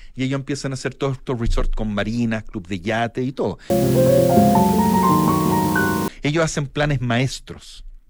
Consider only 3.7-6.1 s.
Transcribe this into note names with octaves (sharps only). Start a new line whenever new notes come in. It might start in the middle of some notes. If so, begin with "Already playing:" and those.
Already playing: C#2 C3 F3 C#5 F5
C3
F3 C5
C#5
F3
F5
C#2
F#2 A5
A3
A#5
F#2 A#5
C6
D#3
F#2 C#6
F#2
A#5
D#3
F#6
F#2